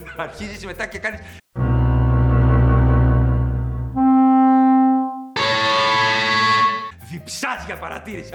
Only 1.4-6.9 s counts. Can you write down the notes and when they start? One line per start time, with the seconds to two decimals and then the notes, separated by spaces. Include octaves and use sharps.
1.55 C2 B2
3.95 C4
5.37 A4 C#5